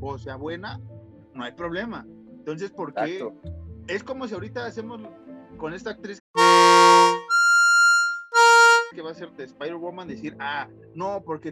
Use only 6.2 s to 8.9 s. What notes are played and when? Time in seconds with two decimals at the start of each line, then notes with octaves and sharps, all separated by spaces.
6.38 F3 A#4 C#6
7.31 F6
8.35 A#4 F6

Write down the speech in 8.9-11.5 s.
que va a ser de Spider-Woman decir, ah, no, porque